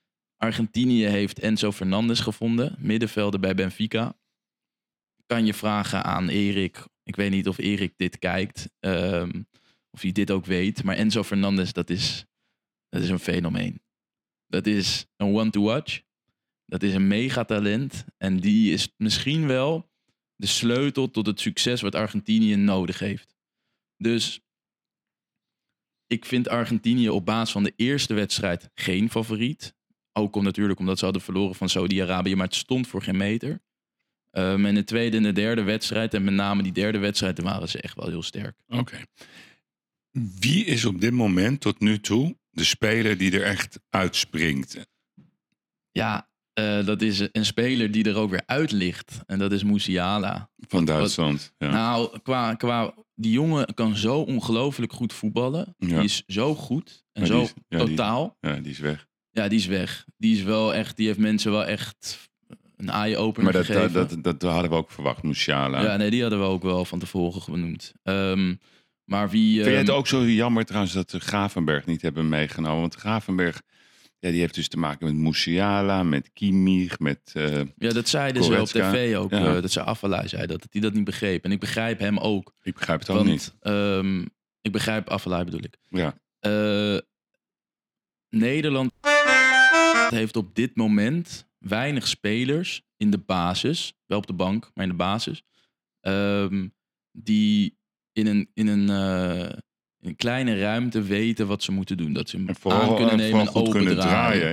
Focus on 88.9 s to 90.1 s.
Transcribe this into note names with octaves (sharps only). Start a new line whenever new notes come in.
D4
C4
G5
E4
A#3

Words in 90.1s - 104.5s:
heeft op dit moment weinig spelers in de basis, wel op de bank, maar in de basis, ehm, die in een, in, een, een kleine ruimte weten wat ze moeten doen. Dat ze hem aan kunnen en nemen en open kunnen draaien. draaien,